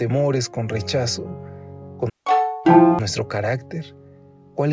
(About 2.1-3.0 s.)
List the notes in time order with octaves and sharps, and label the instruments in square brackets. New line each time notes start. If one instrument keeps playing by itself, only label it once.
[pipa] A4 F#5 C#6
[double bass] F3 [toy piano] D#4 G5 A5 [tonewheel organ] E4 [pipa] G4